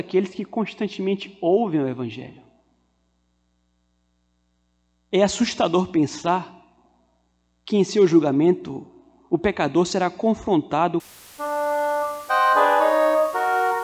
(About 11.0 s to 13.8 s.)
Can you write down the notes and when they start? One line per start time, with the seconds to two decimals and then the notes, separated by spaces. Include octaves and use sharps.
11.39 D4
12.29 C5 D#5 F#5 G5
12.56 D4 G#4 B4 D5
12.80 D#4 C#5
13.34 F#4 A#4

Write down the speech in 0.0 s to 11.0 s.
aqueles que constantemente ouvem o Evangelho. É assustador pensar que em seu julgamento o pecador será confrontado